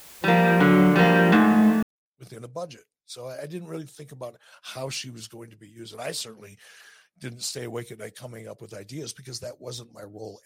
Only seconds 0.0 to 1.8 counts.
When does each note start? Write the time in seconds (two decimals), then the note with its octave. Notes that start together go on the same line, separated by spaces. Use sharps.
0.24 F3 G3 A#3
0.59 D3 F#3
0.96 F3 G3 A#3
1.32 G#2 A3